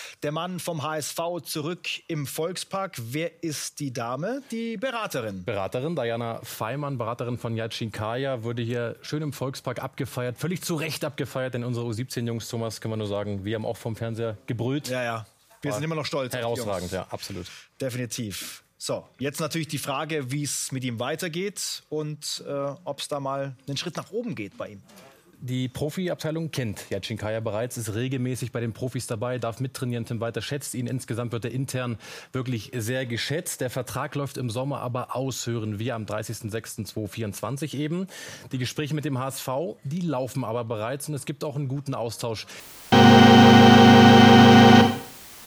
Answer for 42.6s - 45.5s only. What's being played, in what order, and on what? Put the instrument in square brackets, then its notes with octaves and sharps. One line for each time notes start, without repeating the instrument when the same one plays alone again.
[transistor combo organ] G#2 C3 A#3 F#4 G5